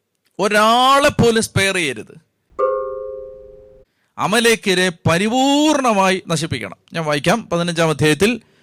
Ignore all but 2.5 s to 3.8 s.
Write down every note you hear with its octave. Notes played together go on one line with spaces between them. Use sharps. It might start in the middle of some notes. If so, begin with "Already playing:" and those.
G4 G#4 B4 C5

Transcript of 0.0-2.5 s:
ഒരാളെ പോലും സ്പെയർ ചെയ്യരുത്.